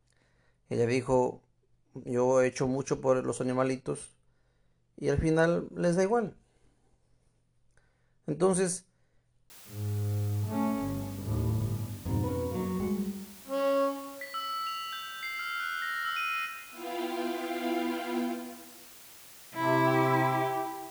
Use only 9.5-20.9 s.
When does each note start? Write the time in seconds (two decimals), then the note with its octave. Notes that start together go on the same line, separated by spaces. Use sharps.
9.68 G#2
10.47 A3 C#4
10.80 G1
11.23 D#2 A2
11.54 G1
12.05 F2 G#2 B2
12.23 C#4 F#4 B4
12.51 F#3 A#3
12.80 G3 G#3 F#5
13.47 C#4
14.21 B6
14.34 E6
14.67 F7
14.93 G6
15.23 C7
15.39 F6
15.60 F#6
15.82 A#6
16.05 E6
16.16 D#7
16.71 B3 E4 F4 F5 G5
19.54 C3 E4
19.87 G4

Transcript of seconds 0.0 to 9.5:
Ella dijo, yo he hecho mucho por los animalitos y al final les da igual. Entonces,